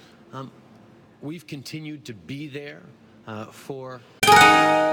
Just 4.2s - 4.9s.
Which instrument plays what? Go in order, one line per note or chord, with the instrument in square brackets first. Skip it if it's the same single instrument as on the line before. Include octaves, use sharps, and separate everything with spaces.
[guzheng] G5
G#4
A#4
F#5
D#4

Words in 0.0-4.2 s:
Um, we've continued to be there uh, for